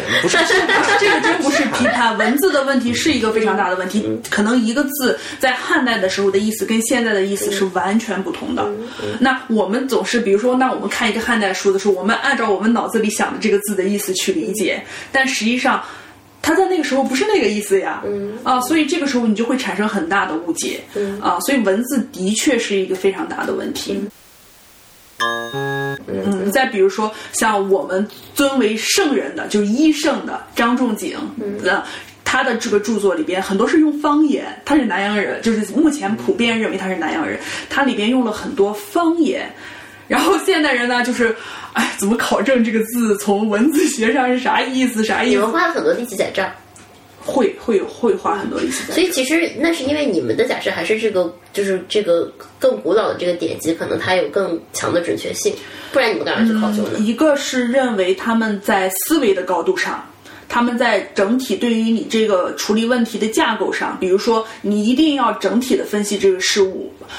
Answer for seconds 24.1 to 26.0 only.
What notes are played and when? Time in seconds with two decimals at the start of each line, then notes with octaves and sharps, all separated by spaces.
25.20 A#2 C6 D6 G#6 A6
25.53 C#3 G#4